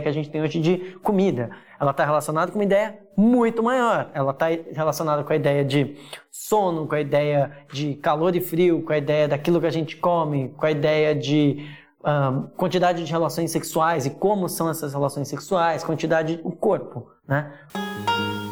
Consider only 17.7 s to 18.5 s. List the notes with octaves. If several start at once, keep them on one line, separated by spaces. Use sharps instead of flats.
G3 G#4
G#2
A#4
G#2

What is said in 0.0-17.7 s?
que a gente tem hoje de comida. Ela está relacionada com uma ideia muito maior. Ela está relacionada com a ideia de sono, com a ideia de calor e frio, com a ideia daquilo que a gente come, com a ideia de um, quantidade de relações sexuais e como são essas relações sexuais, quantidade do corpo, né?